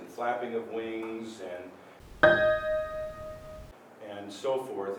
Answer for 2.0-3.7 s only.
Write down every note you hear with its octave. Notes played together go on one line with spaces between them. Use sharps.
D#5 G6 G#6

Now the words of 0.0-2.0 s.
and flapping of wings and,